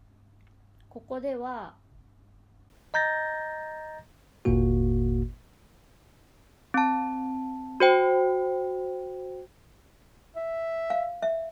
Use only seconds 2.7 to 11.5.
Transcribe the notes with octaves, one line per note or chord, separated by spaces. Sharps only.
D#5 A#5 G6 A6 A#6
G1 D#2 A#2 A#3 F#4
C4 A5
F#4 C5 G5
E5
F5
E5